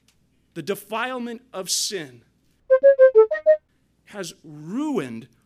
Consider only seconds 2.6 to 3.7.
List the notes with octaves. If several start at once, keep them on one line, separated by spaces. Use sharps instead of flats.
C5
C#5
C5
A4
D#5
D#5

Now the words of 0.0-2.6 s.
The defilement of sin